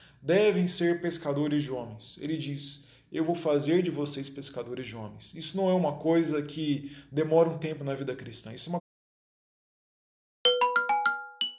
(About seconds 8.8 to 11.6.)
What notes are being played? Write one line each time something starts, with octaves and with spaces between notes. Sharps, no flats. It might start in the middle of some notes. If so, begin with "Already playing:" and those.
B4
B5
F6
G#5
F6
F#7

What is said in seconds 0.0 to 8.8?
devem ser pescadores de homens. Ele diz: Eu vou fazer de vocês pescadores de homens. Isso não é uma coisa que demora um tempo na vida cristã, isso é uma